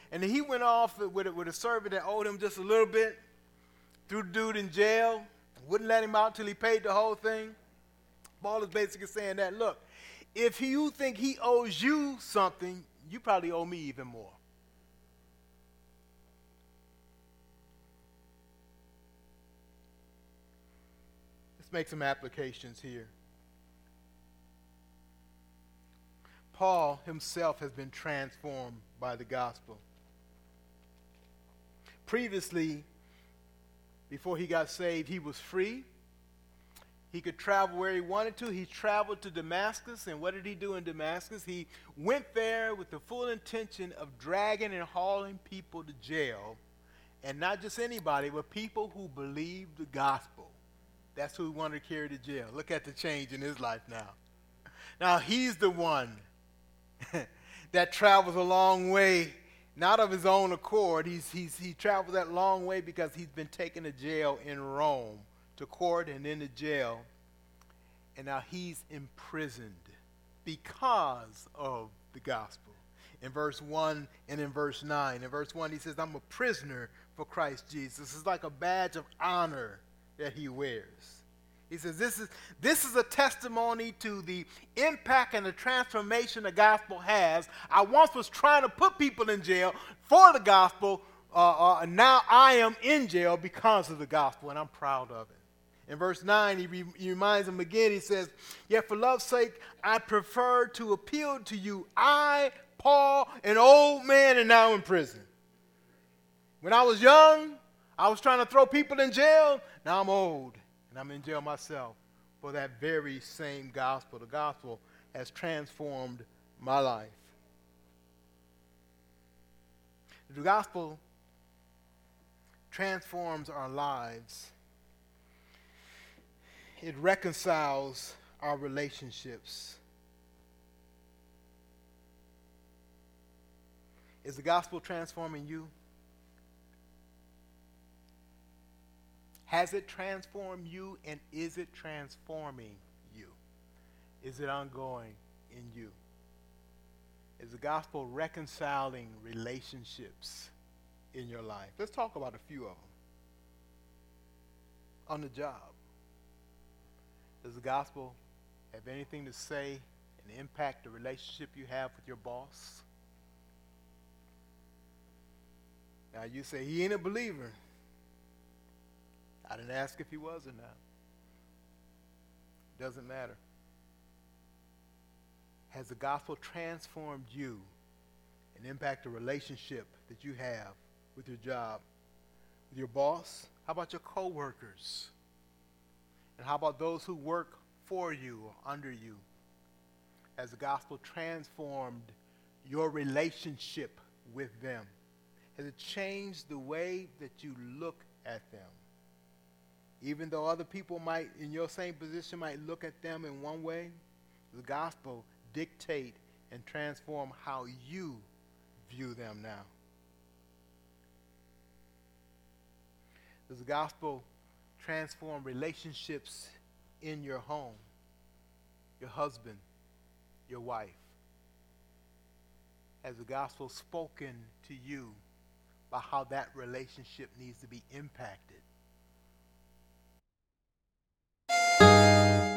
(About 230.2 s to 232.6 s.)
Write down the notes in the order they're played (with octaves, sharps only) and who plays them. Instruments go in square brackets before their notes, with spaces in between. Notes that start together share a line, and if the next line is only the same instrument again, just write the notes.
[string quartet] F5
[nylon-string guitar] G2 [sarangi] D#4 [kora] G#4